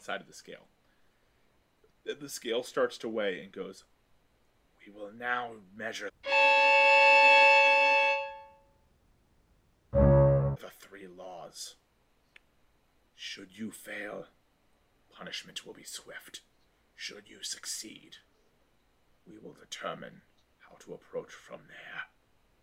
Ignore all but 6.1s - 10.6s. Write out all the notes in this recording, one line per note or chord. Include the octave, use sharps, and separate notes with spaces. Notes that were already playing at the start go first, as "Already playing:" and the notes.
C#5 A5
C#2 C#5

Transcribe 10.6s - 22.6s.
the three laws. Should you fail, punishment will be swift. Should you succeed, we will determine how to approach from there.